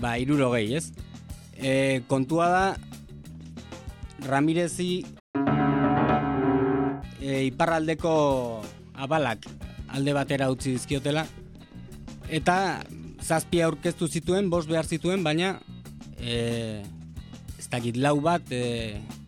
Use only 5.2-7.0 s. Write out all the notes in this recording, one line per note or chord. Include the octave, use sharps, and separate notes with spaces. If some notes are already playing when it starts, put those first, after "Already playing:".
C#3
D2 D3
C#3
C#3
D2 D3
D#2 D#3
D2 D3
C#3
C3
C#3
C3
C3
C#3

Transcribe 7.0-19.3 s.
e, iparraldeko abalak alde batera utzi dizkiotela eta zazpi aurkeztu zituen, bost behar zituen, baina e, ez dakit lau bat e,